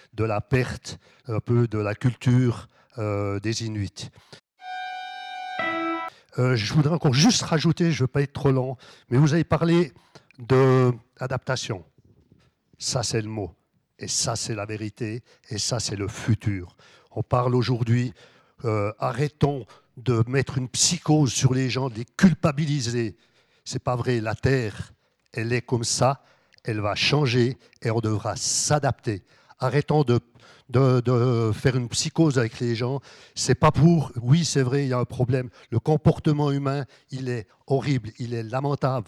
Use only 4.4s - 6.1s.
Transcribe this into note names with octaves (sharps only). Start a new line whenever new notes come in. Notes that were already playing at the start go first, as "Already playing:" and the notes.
F#5 G5
E4 E5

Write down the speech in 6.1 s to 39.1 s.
Euh, je voudrais encore juste rajouter, je ne veux pas être trop long, mais vous avez parlé d'adaptation. Ça, c'est le mot. Et ça, c'est la vérité. Et ça, c'est le futur. On parle aujourd'hui, euh, arrêtons de mettre une psychose sur les gens, de les culpabiliser. C'est pas vrai. La Terre, elle est comme ça. Elle va changer et on devra s'adapter. Arrêtons de, de, faire une psychose avec les gens. C'est pas pour. Oui, c'est vrai, il y a un problème. Le comportement humain, il est horrible, il est lamentable.